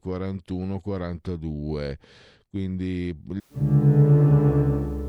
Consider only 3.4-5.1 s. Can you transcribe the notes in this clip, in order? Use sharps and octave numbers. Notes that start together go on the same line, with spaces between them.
C#2 D3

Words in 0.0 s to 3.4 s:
41, 42 quindi